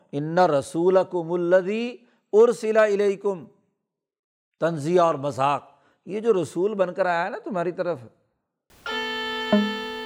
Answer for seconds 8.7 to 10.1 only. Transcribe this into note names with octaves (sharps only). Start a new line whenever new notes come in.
B3 A4 F6
G#3